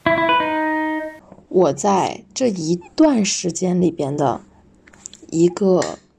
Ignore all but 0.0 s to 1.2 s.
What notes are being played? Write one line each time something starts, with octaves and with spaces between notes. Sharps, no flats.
E4
E4
B4
D#4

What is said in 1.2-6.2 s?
我在这一段时间里边的一个